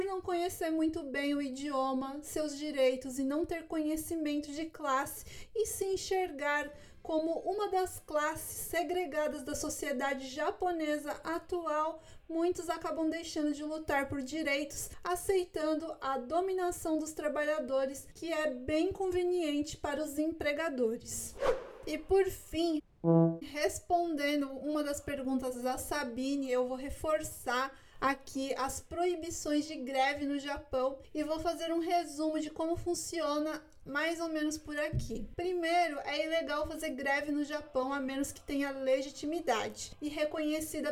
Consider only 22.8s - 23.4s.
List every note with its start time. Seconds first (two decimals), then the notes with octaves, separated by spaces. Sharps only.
23.04 E3